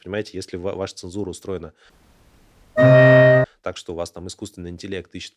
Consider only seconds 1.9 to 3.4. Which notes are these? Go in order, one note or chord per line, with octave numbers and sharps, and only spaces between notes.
C3 D#5